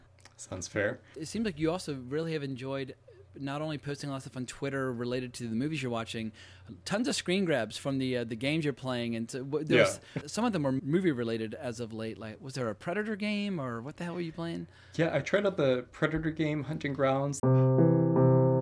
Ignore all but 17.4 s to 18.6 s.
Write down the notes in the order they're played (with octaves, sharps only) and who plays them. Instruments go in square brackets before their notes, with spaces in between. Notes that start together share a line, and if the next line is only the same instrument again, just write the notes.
[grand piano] C3
E3
C3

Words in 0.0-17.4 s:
Sounds fair. It seems like you also really have enjoyed not only posting a lot of stuff on Twitter related to the movies you're watching, tons of screen grabs from the uh, the games you're playing, and so, there's some of them were movie related as of late. Like, was there a Predator game or what the hell were you playing? Yeah, I tried out the Predator game, Hunting Grounds.